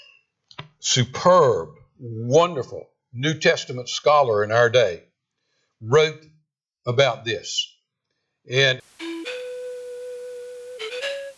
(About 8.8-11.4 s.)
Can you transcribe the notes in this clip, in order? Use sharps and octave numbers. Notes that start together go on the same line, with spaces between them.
E4
B4
A4
B4
C#5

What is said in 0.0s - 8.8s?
superb, wonderful New Testament scholar in our day, wrote about this. And